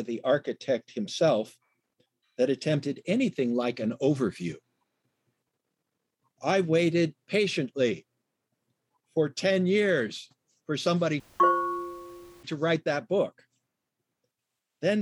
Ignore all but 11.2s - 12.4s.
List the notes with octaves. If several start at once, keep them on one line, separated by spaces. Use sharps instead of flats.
F4 C5 C#6